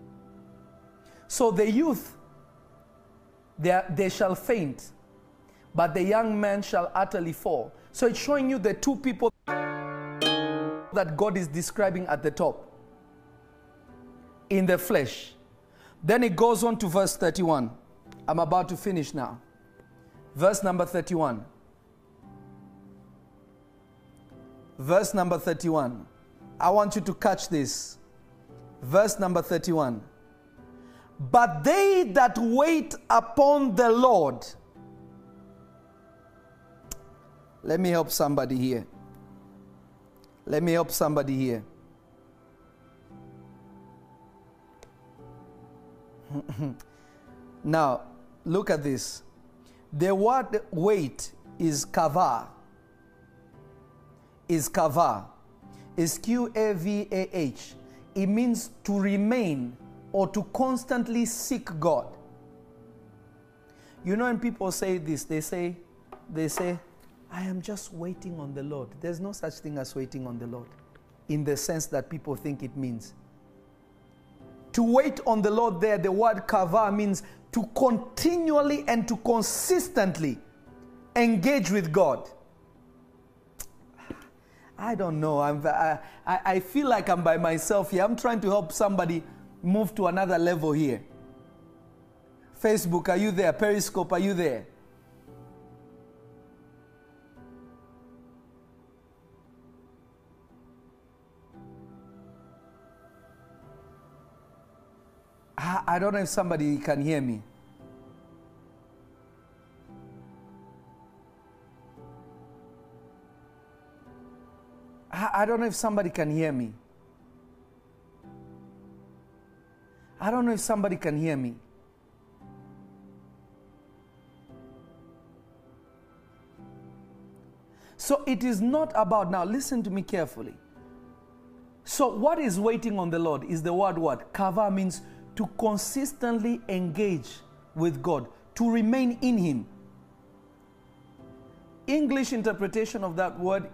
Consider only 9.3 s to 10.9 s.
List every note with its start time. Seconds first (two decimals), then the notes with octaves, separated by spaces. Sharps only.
9.48 D3 D4 F4 C#5
10.22 D#3 D#5 G#5